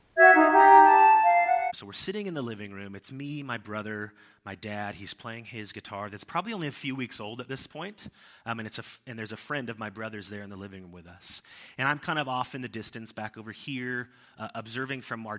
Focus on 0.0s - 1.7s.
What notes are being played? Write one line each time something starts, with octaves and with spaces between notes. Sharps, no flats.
F#4 E5 F#5 G#6
D#4
G4 A#5
A5
F5
F#5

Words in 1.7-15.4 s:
So we're sitting in the living room. It's me, my brother, my dad. He's playing his guitar that's probably only a few weeks old at this point. Um, and, it's a, and there's a friend of my brother's there in the living room with us. And I'm kind of off in the distance back over here, uh, observing from our